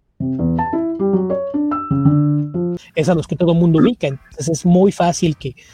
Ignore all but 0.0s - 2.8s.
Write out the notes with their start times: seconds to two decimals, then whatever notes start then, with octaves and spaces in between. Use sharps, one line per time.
0.20 C3
0.39 E2
0.59 A5
0.73 E4
0.99 G3
1.13 F#3
1.30 C#5
1.54 D4
1.71 E6
1.90 C#3
2.05 D3
2.54 F3